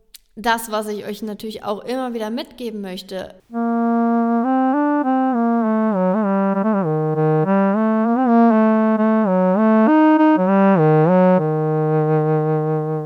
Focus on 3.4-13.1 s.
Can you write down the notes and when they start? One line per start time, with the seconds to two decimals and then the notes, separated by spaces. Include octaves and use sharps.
3.52 A#3
4.44 C4
4.74 D4
5.04 C4
5.35 A#3
5.64 A3
5.95 F#3
6.15 A3
6.25 G3
6.55 G3
6.64 A3
6.74 G3
6.85 D#3
7.15 D#3
7.45 G3
7.76 A3
8.07 A#3
8.18 C4
8.28 A#3
8.52 A3
8.98 A3
9.27 F#3
9.58 A3
9.88 D#4
10.18 D#4
10.37 F#3
10.49 G3
10.79 D#3
11.09 F#3
11.40 D#3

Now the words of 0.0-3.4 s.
das, was ich euch natürlich auch immer wieder mitgeben möchte.